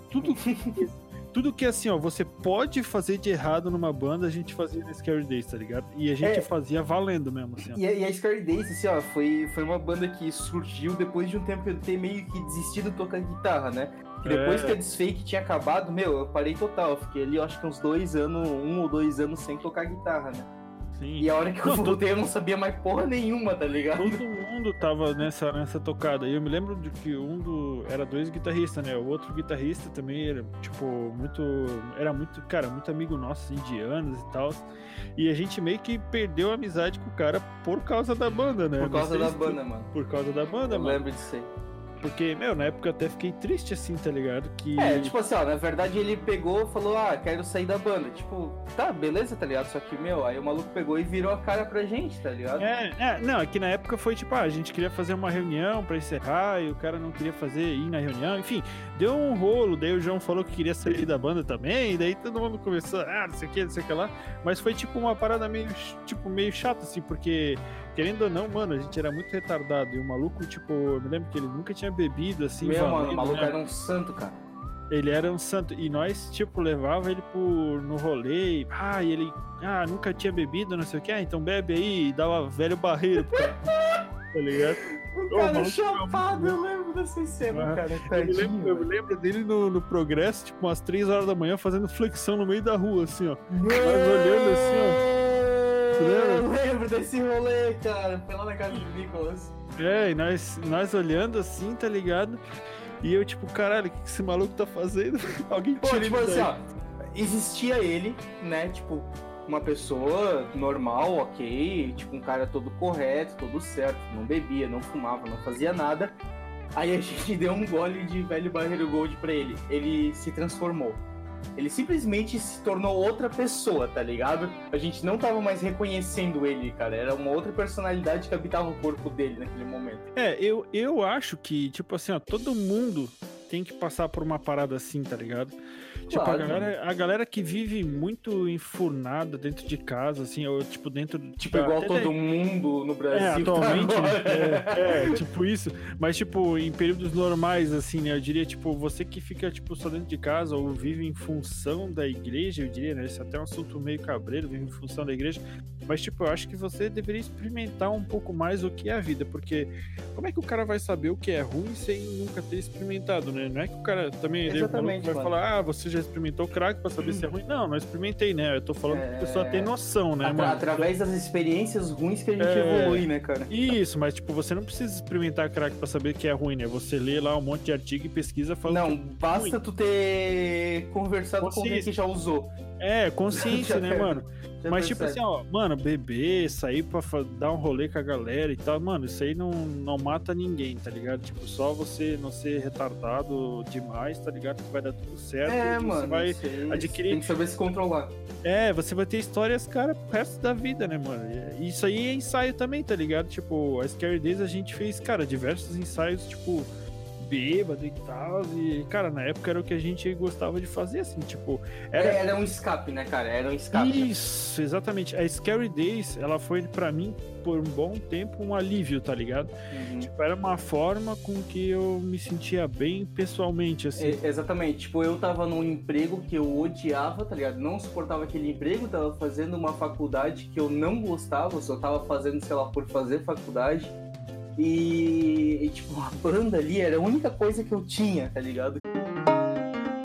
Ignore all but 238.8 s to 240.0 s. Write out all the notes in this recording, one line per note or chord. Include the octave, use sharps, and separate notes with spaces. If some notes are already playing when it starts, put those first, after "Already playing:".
G#3
G3
F3
D#3
C#3 D#4
C4
A#3
C4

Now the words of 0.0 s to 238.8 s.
Tudo, tudo que assim, ó, você pode fazer de errado numa banda, a gente fazia na Scary Days, tá ligado? E a gente É. fazia valendo mesmo, assim, ó. E a, e a Scary Days, assim, ó, foi, foi uma banda que surgiu depois de um tempo eu ter meio que desistido de tocar guitarra, né? Que depois É. que a Desfake tinha acabado, meu, eu parei total. Eu fiquei ali, eu acho que uns dois anos, um ou dois anos sem tocar guitarra, né? Sim. E a hora que eu Não, voltei, eu não sabia mais porra nenhuma, tá ligado? Todo mundo tava nessa, nessa tocada. E eu me lembro de que um do. Era dois guitarristas, né? O outro guitarrista também era, tipo, muito. Era muito, cara, muito amigo nosso, assim, de anos e tal. E a gente meio que perdeu a amizade com o cara por causa da banda, né? Por causa da banda, mano. Por causa da banda, Eu mano. lembro disso aí. Porque, meu, na época eu até fiquei triste assim, tá ligado? Que. É, tipo assim, ó, na verdade ele pegou e falou, ah, quero sair da banda. Tipo, tá, beleza, tá ligado? Só que, meu, aí o maluco pegou e virou a cara pra gente, tá ligado? É, é, não, é que na época foi tipo, ah, a gente queria fazer uma reunião pra encerrar e o cara não queria fazer ir na reunião, enfim, deu um rolo, daí o João falou que queria sair da banda também, e daí todo mundo começou, ah, não sei o que, não sei o que lá, mas foi tipo uma parada meio, tipo, meio chata, assim, porque, querendo ou não, mano, a gente era muito retardado, e o maluco, tipo, eu me lembro que ele nunca tinha bebido, assim, meu, mano, valendo, o maluco né? era um santo, cara. Ele era um santo. E nós, tipo, levava ele por, no rolê. E, ah, e ele ah, nunca tinha bebido, não sei o que. Ah, então bebe aí. E dava velho barreiro pro cara. tá ligado? O cara maluco, chapado, eu lembro dessa cena, Ah, cara. Eu Tadinho. lembro, eu lembro dele no, no progresso, tipo, umas 3 horas da manhã, fazendo flexão no meio da rua, assim, ó. olhando assim, Eu lembro desse rolê, cara. Foi lá na casa do Nicolas. É, e nós, nós olhando assim, tá ligado? E eu, tipo, caralho, o que esse maluco tá fazendo? Alguém Pô, tira tipo assim, ó. Existia ele, né? Tipo, uma pessoa normal, ok. Tipo, um cara todo correto, todo certo. Não bebia, não fumava, não fazia nada. Aí a gente deu um gole de velho barreiro gold pra ele. Ele se transformou. Ele simplesmente se tornou outra pessoa, tá ligado? A gente não tava mais reconhecendo ele, cara. Era uma outra personalidade que habitava o corpo dele naquele momento. É, eu, eu acho que, tipo assim, ó, todo mundo tem que passar por uma parada assim, tá ligado? Tipo, a Claro, galera, a galera que vive muito enfurnada dentro de casa, assim, ou tipo, dentro. Tipo, igual até todo daí- mundo no Brasil. É, atualmente, tá né? É, é, tipo isso. Mas, tipo, em períodos normais, assim, né? Eu diria, tipo, você que fica, tipo, só dentro de casa ou vive em função da igreja, eu diria, né? Esse é até um assunto meio cabreiro, vive em função da igreja. Mas, tipo, eu acho que você deveria experimentar um pouco mais o que é a vida, porque como é que o cara vai saber o que é ruim sem nunca ter experimentado, né? Não é que o cara também ele Exatamente, vai falar, ah, você já experimentou crack pra saber se é ruim? Não, não experimentei, né? Eu tô falando É. que a pessoa tem noção, né, Atra- mano? através das experiências ruins que a gente É. evolui, né, cara? Isso, mas tipo, você não precisa experimentar crack pra saber que é ruim, né? Você lê lá um monte de artigo e pesquisa falando Não, que basta tu ter conversado com alguém que já usou. é consciência, né, mano? Já Mas tipo percebe. assim, ó, mano, beber, sair pra dar um rolê com a galera e tal, mano, isso aí não, não mata ninguém, tá ligado? Tipo, só você não ser retardado demais, tá ligado? Que vai dar tudo certo. É, você mano. vai isso aí, adquirir- Tem que saber se controlar. É, você vai ter histórias, cara, pro resto da vida, né, mano? Isso aí é ensaio também, tá ligado? Tipo, a Scary Days a gente fez, cara, diversos ensaios, tipo, bêbado e tal. E, cara, na época era o que a gente gostava de fazer, assim, tipo, Era, era. era um escape, né, cara? Era um escape. Isso, exatamente. A Scary Days, ela foi pra mim, por um bom tempo, um alívio, tá ligado? Uhum. Tipo, era uma forma com que eu me sentia bem pessoalmente, assim. É, exatamente. Tipo, eu tava num emprego que eu odiava, tá ligado? Não suportava aquele emprego, tava fazendo uma faculdade que eu não gostava, só tava fazendo, sei lá, por fazer faculdade. E, e, tipo, a banda ali era a única coisa que eu tinha, tá ligado?